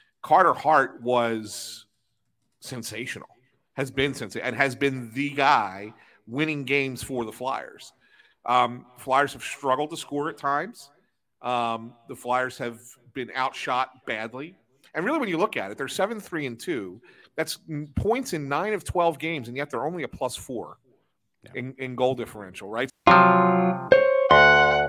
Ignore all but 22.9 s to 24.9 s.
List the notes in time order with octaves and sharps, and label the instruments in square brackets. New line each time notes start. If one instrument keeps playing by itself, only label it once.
[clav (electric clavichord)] C3 F3 [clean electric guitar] F#3 F4
[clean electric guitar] C5 C#5
[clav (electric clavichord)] D2 [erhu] F#5 [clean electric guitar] C6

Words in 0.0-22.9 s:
Carter Hart was sensational, has been sensational, and has been the guy winning games for the Flyers. Um, Flyers have struggled to score at times. Um, the Flyers have been outshot badly. And really, when you look at it, they're 7 3 and 2. That's points in nine of 12 games, and yet they're only a plus four in, in goal differential, right?